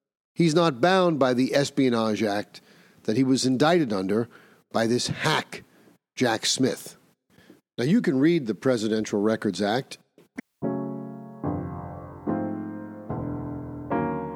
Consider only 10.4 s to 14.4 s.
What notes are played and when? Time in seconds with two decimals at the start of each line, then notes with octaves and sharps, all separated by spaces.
10.62 C#3 F#3 A3 C#4
11.44 G1 F2 C3
12.27 G#2 F3 A3 C4 F4
13.09 E1 D2 D3
13.90 D#2 D3 F#3 A#3 C#4